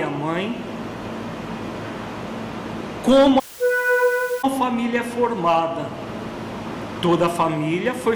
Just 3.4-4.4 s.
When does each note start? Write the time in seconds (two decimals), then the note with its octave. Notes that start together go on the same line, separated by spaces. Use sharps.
3.59 B4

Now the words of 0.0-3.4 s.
a mãe como